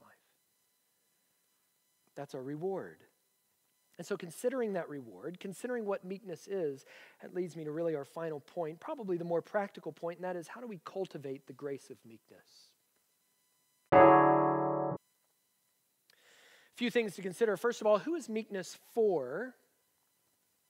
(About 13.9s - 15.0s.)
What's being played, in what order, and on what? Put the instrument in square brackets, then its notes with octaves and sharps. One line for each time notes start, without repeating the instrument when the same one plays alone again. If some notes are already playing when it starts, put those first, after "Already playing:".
[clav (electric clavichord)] D3 F#3 E4 G#4 C#5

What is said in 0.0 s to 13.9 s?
life. That's our reward. And so, considering that reward, considering what meekness is, that leads me to really our final point, probably the more practical point, and that is how do we cultivate the grace of meekness?